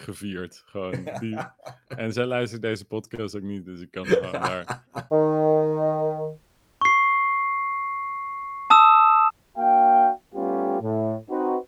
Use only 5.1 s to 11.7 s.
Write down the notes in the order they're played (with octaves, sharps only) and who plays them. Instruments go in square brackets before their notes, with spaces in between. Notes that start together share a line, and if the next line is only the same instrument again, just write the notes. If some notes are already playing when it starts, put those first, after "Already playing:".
[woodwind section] D#3
[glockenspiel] C#6 C7
A5 D#6 E6 E7
[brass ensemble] A#3 D4 F#4 F5 G5
G3 A3 B3 C#4 F4 G4
A2
C4 D#4 F#4 B4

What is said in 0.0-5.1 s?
gevierd. Gewoon. Die... En zij luistert deze podcast ook niet, dus ik kan gewoon daar